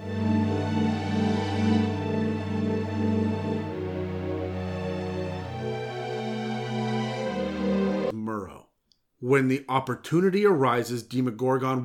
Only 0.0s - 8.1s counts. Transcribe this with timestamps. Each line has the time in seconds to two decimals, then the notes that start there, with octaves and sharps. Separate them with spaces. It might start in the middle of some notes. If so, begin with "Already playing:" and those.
Already playing: G2 D#3 A3 A5
0.36 F#5
0.81 G5
1.11 B5
1.41 B5
1.71 G2 D#3 A3 A5
3.55 F#2 D#3 F#3
4.45 A5
4.90 A5
5.36 B2 A3 G5
5.82 F#5
6.28 G5
6.57 B5
6.88 C5
7.18 D#2 D#3 G3 B3